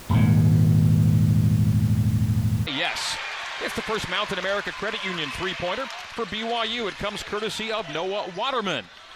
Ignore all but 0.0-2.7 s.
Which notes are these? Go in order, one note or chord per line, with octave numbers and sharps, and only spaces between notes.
D#1 G#1 G#2